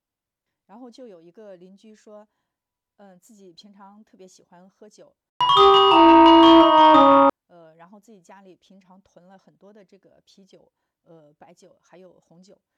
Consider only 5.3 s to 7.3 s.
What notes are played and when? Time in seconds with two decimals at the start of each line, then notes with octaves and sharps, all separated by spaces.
5.41 B5
5.49 C#6
5.57 G4 D#6
5.74 B5
5.91 E4 A#5
6.09 A#5
6.26 B5
6.43 C#6
6.61 D#4 B5
6.78 C#6
6.94 C#4 D#6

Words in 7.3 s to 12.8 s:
呃，然后自己家里平常囤了很多的这个啤酒、呃白酒还有红酒。